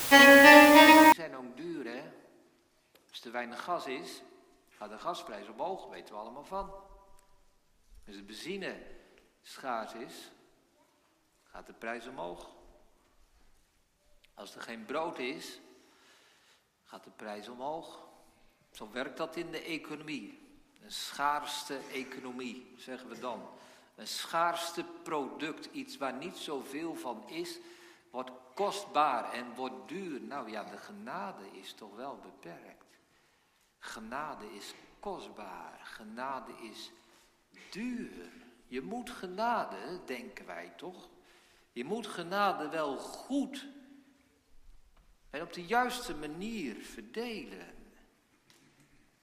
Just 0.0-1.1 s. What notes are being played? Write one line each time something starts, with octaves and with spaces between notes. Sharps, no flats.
C#4
D4
D#4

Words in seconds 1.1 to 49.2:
zijn ook duur hè. Als er weinig gas is, gaat de gasprijs omhoog, weten we allemaal van. Als de benzine schaars is, gaat de prijs omhoog. Als er geen brood is, gaat de prijs omhoog. Zo werkt dat in de economie. Een schaarste economie, zeggen we dan. Een schaarste product, iets waar niet zoveel van is, wordt kostbaar en wordt duur. Nou ja, de genade is toch wel beperkt. Genade is kostbaar, genade is duur. Je moet genade, denken wij toch? Je moet genade wel goed en op de juiste manier verdelen.